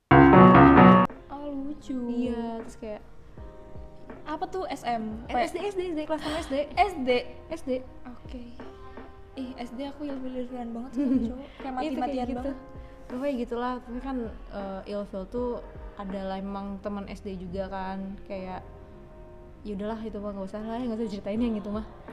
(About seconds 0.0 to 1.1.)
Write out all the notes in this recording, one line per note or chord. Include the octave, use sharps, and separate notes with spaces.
C#2
B2 F#3
C#2
B2 F#3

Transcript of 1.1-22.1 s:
Oh, lucu. Iya, terus kayak Apa tuh SM? eh, SD SD SD kelas 6 SD SD. SD Oke. Ih, SD aku ilfil-ilfilan banget sama cowok. Kayak Iya, tuh mati-matian kayak gitu. banget. Pokoknya gitulah, tapi kan eh, ilfil tuh adalah emang teman SD juga kan, kayak ya udahlah itu mah nggak usah lah, nggak usah ceritain yang gitu mah.